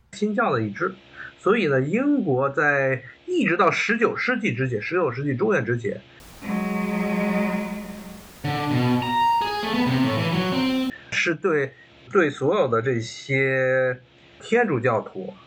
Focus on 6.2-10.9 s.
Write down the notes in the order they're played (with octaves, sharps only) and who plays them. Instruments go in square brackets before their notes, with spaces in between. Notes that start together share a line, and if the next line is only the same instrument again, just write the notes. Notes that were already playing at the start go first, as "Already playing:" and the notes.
[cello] F#3 G#3
[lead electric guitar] D3
B2
A#5
G#4
A3
B3
C3
A2
E3
F#3
C4